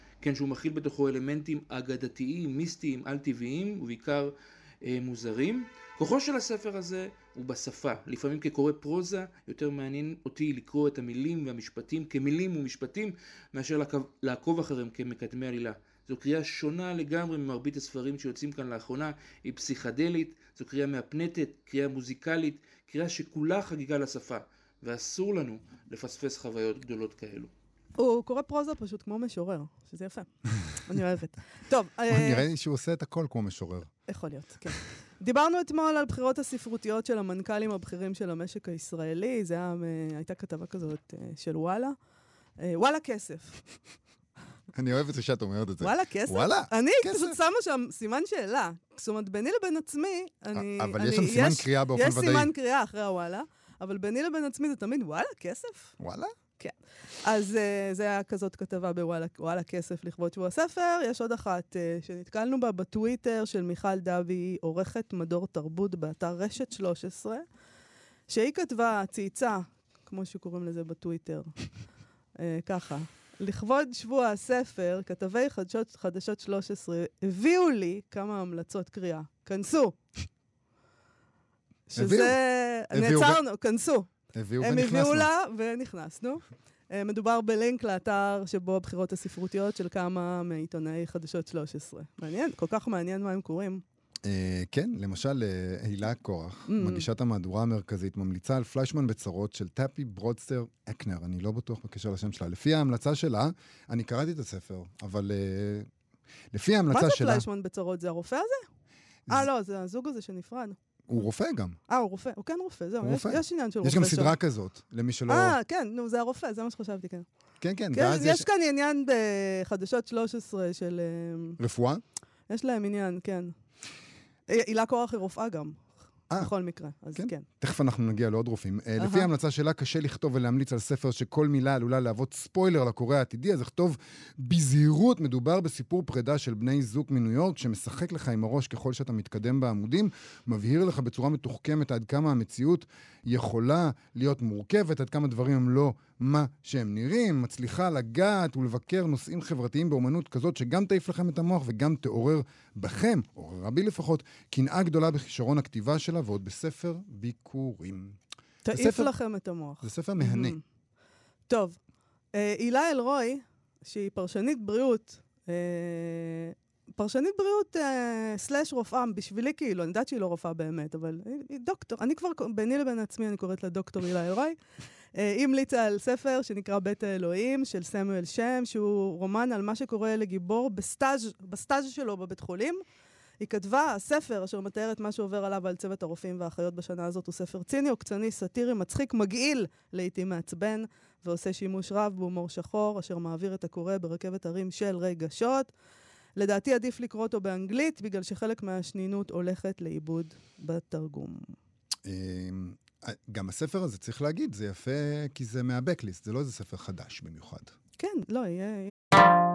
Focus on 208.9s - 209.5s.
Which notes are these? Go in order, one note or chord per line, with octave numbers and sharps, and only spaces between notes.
F3 G3